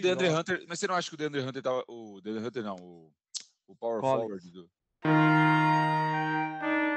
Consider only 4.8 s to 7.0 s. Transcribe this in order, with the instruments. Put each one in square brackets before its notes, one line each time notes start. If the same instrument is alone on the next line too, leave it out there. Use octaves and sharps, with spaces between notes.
[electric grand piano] D#3 [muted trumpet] F4 [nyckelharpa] A#5
[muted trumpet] G5
[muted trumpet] D4 [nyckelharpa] D#4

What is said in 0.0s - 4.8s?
o DeAndre Hunter, mas você não acha que o DeAndre Hunter tava. O DeAndre Hunter não, o, o Power Collins. Forward do.